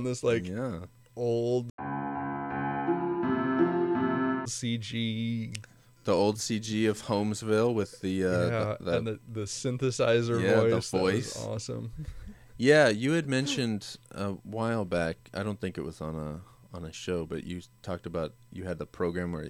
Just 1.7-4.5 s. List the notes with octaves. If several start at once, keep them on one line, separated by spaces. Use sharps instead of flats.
C#2
C#2
C#2
F3
C3
F3
C3